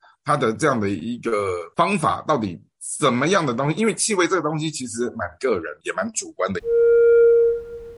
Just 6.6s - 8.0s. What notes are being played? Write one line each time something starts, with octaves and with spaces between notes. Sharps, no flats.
A#4